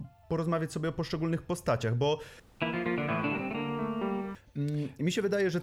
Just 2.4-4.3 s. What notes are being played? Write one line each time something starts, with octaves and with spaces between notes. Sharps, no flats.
E3 A#3 E4
F3 F4
F3 A#3 F4
D3 D4
A2 E3 E4
D3 D4
G3 A#3
C4
A3
D3 A#3
A3
G3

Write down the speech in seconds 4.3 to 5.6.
mm, mi się wydaje, że...